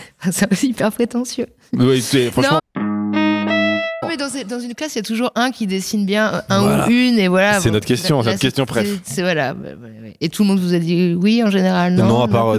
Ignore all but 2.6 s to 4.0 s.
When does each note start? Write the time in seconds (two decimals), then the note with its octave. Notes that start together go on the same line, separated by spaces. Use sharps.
2.76 F2 G#2
3.13 D#4
3.49 E5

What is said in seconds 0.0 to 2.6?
c'est aussi hyper prétentieux. Oui, c'est- franchement.